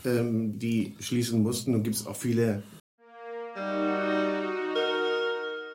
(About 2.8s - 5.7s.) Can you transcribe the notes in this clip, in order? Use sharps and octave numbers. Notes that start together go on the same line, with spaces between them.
A#3
G3 D#4 F#4
A#4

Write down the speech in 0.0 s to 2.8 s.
Ähm, die schließen mussten. Und gibt es auch viele